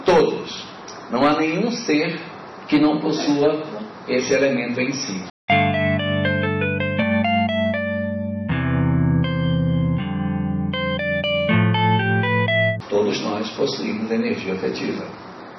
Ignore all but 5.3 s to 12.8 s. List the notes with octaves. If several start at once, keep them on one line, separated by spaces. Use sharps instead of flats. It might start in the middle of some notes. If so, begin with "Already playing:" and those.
G2 D3 A3 F5
E5
D5
C5
A4
B4
C5
G2 F3 A3 D5
F5
E5
D5
E2 C3 E3
C5
F2 D3 G3
C5
D5
D5
A2 F3 A3
A4
G4
B4
E5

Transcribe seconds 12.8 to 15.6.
Todos nós possuímos energia afetiva.